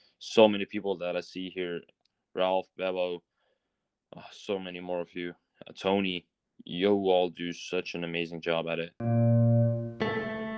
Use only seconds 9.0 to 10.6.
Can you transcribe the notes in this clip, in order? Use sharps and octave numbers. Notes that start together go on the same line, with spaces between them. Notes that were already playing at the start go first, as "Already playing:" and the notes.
Already playing: A#2
A3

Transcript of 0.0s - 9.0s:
so many people that I see here, Ralph, Bebo, oh, so many more of you, uh, Tony, you all do such an amazing job at it.